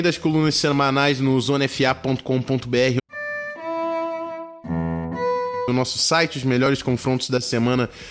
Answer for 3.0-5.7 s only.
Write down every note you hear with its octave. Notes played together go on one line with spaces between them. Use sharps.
D5
E4
E2
B4